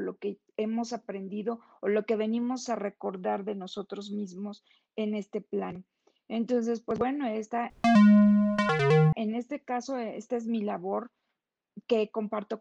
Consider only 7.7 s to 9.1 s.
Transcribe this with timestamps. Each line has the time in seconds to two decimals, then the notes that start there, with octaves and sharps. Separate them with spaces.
7.84 A#3
7.95 G#3
8.58 G#3
8.69 D#3
8.79 C#3
8.90 D#3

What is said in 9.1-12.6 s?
en este caso, esta es mi labor que comparto